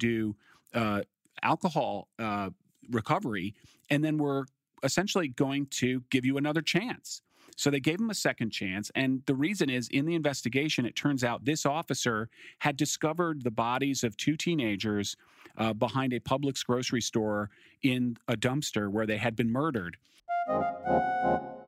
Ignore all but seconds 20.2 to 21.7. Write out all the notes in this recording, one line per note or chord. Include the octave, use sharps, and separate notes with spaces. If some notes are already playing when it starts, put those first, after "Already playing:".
F5
F#2 D#3 G#3 C4 D#5
F5
D#2 C#3 F3 G#3 C4 F#5
D#2 C#3 F3 G#3 C4